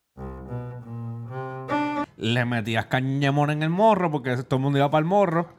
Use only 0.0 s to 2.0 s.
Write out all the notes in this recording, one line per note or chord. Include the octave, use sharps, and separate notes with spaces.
C2
B2
A#2
C3
D4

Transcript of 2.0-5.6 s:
Le metías cañemón en el morro, porque todo el mundo iba para el morro.